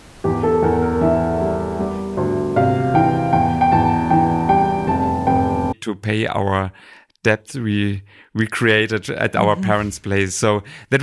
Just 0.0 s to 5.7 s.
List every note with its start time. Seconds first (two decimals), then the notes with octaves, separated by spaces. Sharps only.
0.24 E2 G4
0.43 A4
0.63 E2 A#4
0.82 A#4
1.01 E3 E5
1.41 G3
1.79 G3
2.17 D2
2.56 C3 F5
2.94 E3 G5
3.33 E2 G5
3.61 G5
3.72 E2 A5
4.10 E3 G5
4.49 G3 G5
4.87 F1 A5
5.27 F1 G5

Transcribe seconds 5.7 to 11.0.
to pay our debt we we created at our mm-hmm. parents' place. So that